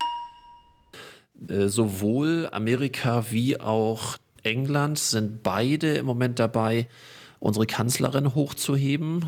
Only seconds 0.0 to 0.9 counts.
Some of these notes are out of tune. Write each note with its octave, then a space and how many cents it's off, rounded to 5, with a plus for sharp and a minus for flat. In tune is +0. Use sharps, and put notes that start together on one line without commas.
A#5 +40